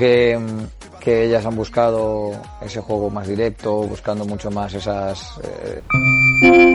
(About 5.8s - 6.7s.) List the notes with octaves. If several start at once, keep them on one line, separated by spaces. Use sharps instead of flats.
C3 D#6 D7
C4 F4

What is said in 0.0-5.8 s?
que, que ellas han buscado ese juego más directo, buscando mucho más esas, eh,